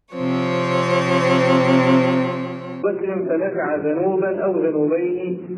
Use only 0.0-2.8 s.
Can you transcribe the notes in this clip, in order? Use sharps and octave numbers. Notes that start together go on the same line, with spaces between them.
C3 F3 C4 C#5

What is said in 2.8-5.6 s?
بكر فنزع ذنوبا أو ذنوبين